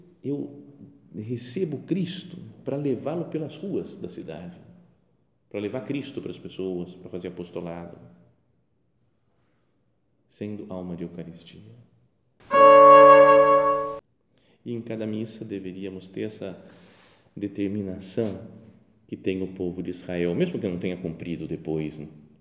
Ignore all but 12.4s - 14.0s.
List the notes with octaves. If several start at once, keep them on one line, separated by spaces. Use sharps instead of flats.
D3 C#5